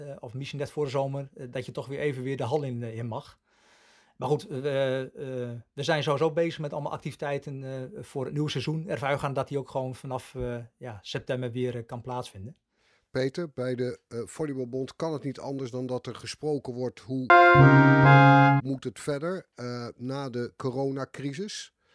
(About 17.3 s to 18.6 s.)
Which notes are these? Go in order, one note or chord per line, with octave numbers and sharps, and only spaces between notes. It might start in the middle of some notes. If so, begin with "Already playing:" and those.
Already playing: F4 C5 F5
C#3
C3 D#4 G4 A#4
C#3 G#4 C5 F5 G#5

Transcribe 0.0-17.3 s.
of misschien net voor de zomer, dat je toch weer even weer de hal in, in mag. Maar goed, we, we zijn sowieso bezig met allemaal activiteiten voor het nieuwe seizoen. Ervan uitgaan dat die ook gewoon vanaf ja, september weer kan plaatsvinden. Peter, bij de uh, Volleybalbond kan het niet anders dan dat er gesproken wordt hoe